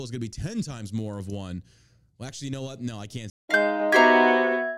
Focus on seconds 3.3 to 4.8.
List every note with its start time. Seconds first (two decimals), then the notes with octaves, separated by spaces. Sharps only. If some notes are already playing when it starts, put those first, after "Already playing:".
3.51 G#3 D#4 F5 G6
3.92 B3 F#4 G4 C5 E5 A#5 G#6